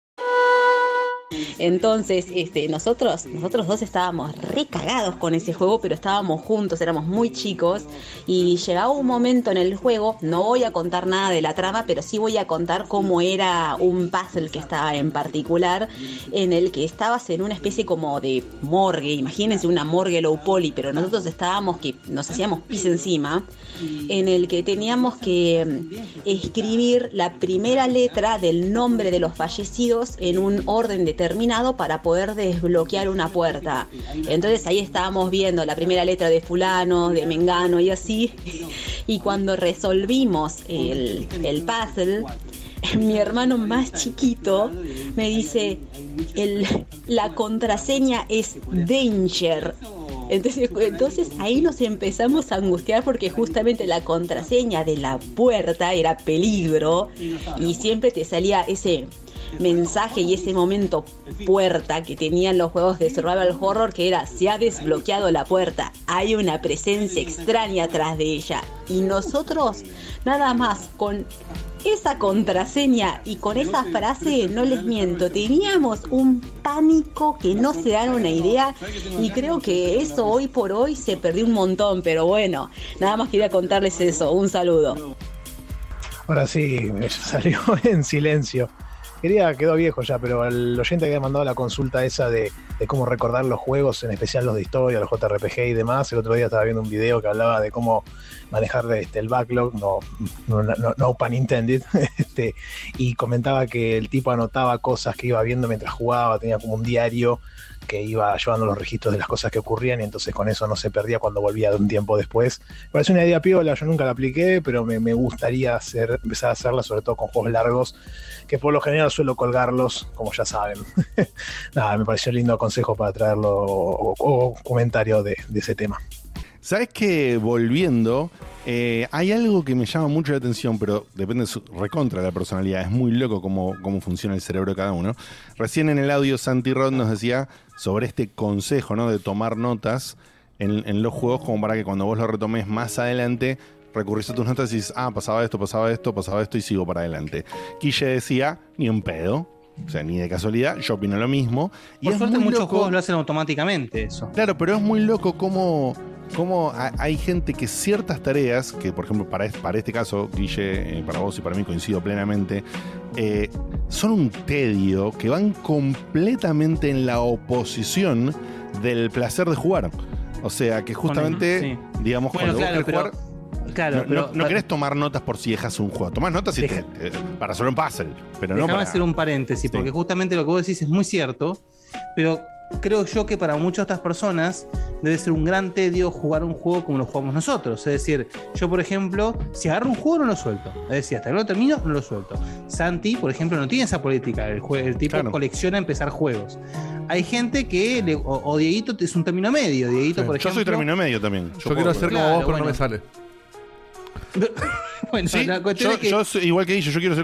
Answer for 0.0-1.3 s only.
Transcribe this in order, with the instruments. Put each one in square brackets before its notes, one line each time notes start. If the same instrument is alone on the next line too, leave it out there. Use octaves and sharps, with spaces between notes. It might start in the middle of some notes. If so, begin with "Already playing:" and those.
[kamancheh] B4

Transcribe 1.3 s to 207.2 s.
Entonces, este, nosotros, nosotros dos estábamos recagados con ese juego, pero estábamos juntos, éramos muy chicos, y llegaba un momento en el juego, no voy a contar nada de la trama, pero sí voy a contar cómo era un puzzle que estaba en particular, en el que estabas en una especie como de morgue, imagínense una morgue low poly, pero nosotros estábamos que nos hacíamos pis encima, en el que teníamos que mm, escribir la primera letra del nombre de los fallecidos en un orden determinado para poder desbloquear una puerta. Entonces ahí estábamos viendo la primera letra de fulano, de mengano y así, y cuando resolvimos el, el puzzle, mi hermano más chiquito me dice, el, la contraseña es danger. Entonces, entonces ahí nos empezamos a angustiar porque justamente la contraseña de la puerta era peligro y siempre te salía ese mensaje y ese momento puerta que tenían los juegos de survival horror que era se ha desbloqueado la puerta, hay una presencia extraña atrás de ella y nosotros nada más con esa contraseña y con esa frase, no les miento, teníamos un pánico que no se dan una idea y creo que eso hoy por hoy se perdió un montón, pero bueno, nada más quería contarles eso, un saludo. Ahora sí, salió en silencio. Quería, quedó viejo ya, pero el oyente que había mandado la consulta esa de, de, cómo recordar los juegos, en especial los de historia, los JRPG y demás, el otro día estaba viendo un video que hablaba de cómo manejar este, el backlog, no, no, no, no pan intended, este, y comentaba que el tipo anotaba cosas que iba viendo mientras jugaba, tenía como un diario que iba llevando los registros de las cosas que ocurrían y entonces con eso no se perdía cuando volvía un tiempo después. Me parece una idea piola, yo nunca la apliqué, pero me, gustaría hacer, empezar a hacerla sobre todo con juegos largos, que por lo general suelo colgarlos, como ya saben. Nada, me pareció lindo consejo para traerlo o, comentario de ese tema. ¿Sabes que volviendo, eh, hay algo que me llama mucho la atención, pero depende su- recontra de la personalidad. Es muy loco cómo, cómo funciona el cerebro de cada uno. Recién en el audio Santi Rod nos decía sobre este consejo, ¿no? De tomar notas en, en los juegos como para que cuando vos lo retomes más adelante recurrís a tus notas y dices, ah, pasaba esto, pasaba esto, pasaba esto y sigo para adelante. Quille decía, ni un pedo. O sea, ni de casualidad, yo opino lo mismo. Y Por es suerte muchos loco- juegos lo hacen automáticamente eso. Claro, pero es muy loco cómo, cómo ha- hay gente que ciertas tareas, que por ejemplo para, es- para este caso, Guille, eh, para vos y para mí coincido plenamente, eh, son un tedio que van completamente en la oposición del placer de jugar. O sea, que justamente, digamos, Bueno, cuando claro, vos querés pero- jugar... claro, no, pero- no- no querés tomar notas por si dejas un juego. Tomás notas y te- te- para solo un puzzle. Pero no para... hacer un paréntesis, porque justamente lo que vos decís es muy cierto, pero creo yo que para muchas otras personas debe ser un gran tedio jugar un juego como lo jugamos nosotros. Es decir, yo, por ejemplo, si agarro un juego no lo suelto. Es decir, hasta que no lo termino, no lo suelto. Santi, por ejemplo, no tiene esa política. El, tipo colecciona empezar juegos. Hay gente que, le- o, o Dieguito es un término medio. Dieguito, por Yo ejemplo. soy término medio también. Yo quiero hacer como vos, pero no me sale. Bueno, Sí, la cuestión yo, es que- yo soy igual que Guille, yo quiero ser